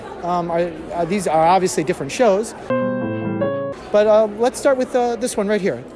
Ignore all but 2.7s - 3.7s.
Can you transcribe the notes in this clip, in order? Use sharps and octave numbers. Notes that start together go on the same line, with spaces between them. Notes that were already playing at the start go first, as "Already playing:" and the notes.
Already playing: B2 C5
G3
A2
E3 G3
C#3 C#5